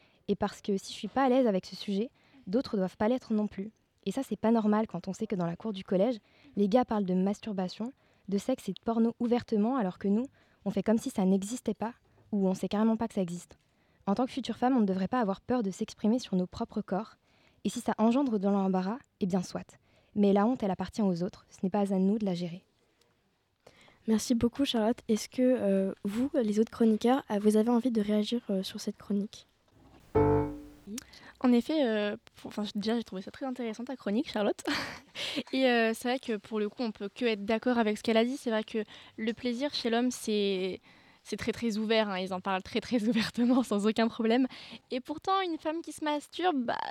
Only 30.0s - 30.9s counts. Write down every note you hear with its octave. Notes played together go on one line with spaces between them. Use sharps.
G1 A4